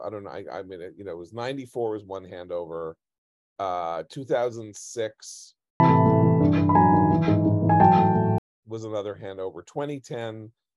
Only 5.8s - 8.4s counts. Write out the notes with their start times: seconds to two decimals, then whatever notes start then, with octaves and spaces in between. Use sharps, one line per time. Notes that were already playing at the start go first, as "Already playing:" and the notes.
Already playing: C3 E3 A5 B5
5.88 A2
6.06 A2
6.22 E3
6.40 G2
6.58 G2
6.69 B5
6.75 F#3 G#5 A#5
6.92 D#3
7.10 E3
7.28 G#2
7.45 G#2
7.62 E3
7.69 G#5
7.80 F#3 G5 A5
7.97 A2
8.15 A2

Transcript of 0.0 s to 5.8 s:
I don't know. I, I mean, it, you know, it was 94 was one handover. Uh, 2006